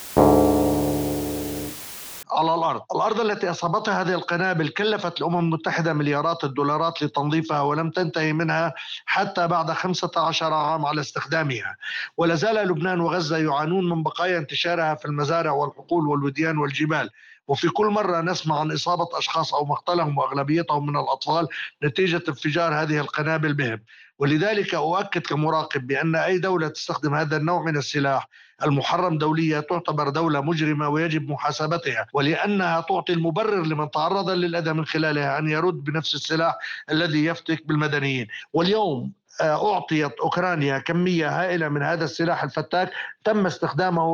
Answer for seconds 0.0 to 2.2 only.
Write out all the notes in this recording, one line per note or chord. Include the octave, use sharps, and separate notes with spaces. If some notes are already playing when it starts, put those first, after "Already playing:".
D2 G#2